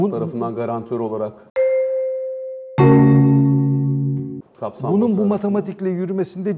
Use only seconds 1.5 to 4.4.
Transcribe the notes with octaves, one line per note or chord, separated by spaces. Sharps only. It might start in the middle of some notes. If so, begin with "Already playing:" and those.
C5
C#3 A3 C#4 F#4 A#4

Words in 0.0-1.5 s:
bu- tarafından garantör olarak